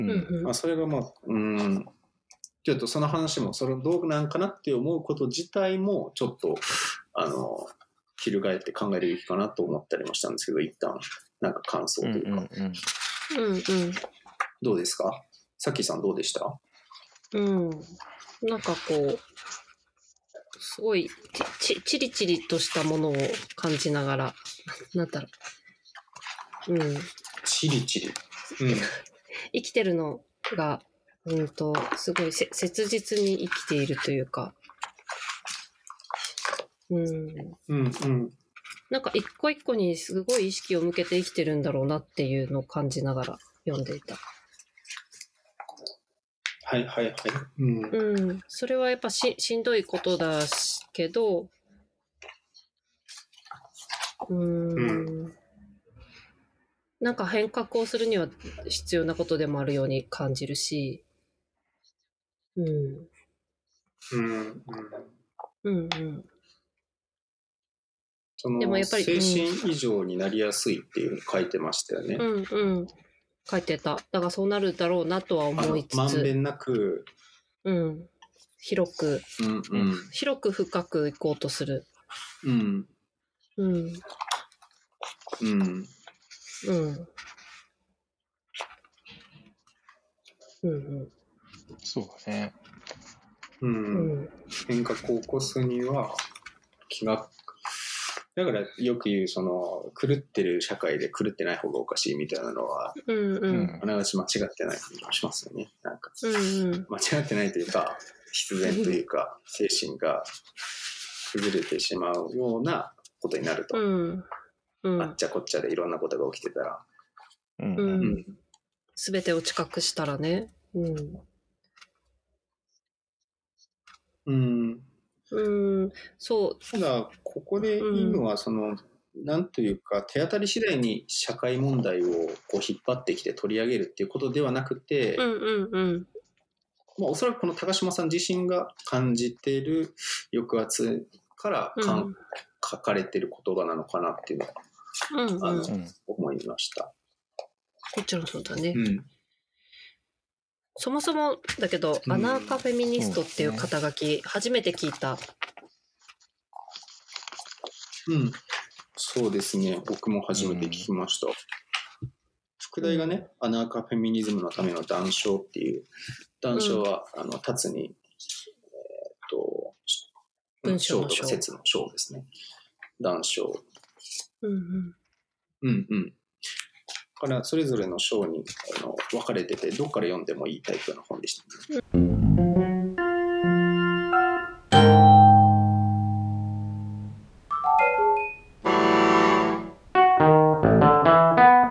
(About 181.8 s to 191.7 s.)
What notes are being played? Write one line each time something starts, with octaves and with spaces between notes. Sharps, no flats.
F2
A1
G#1
F3
F#3
F4
F3
F#5 E6 F6
G#2 D3 A#4 G5
D6 E6
F#5 G5 A5
B4 C#5 D5 F6 C7 D#7
G#4 A5
D#7
A2 E3 F#3 G3
F#4
D#3
A1
D3
E3
B3